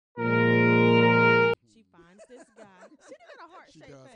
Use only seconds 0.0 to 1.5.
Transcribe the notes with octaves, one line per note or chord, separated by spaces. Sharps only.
A#2 F3 G#3 A#4
A#4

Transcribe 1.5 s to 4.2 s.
She finds this guy. She got a heart Mm-hmm. She shaped does face.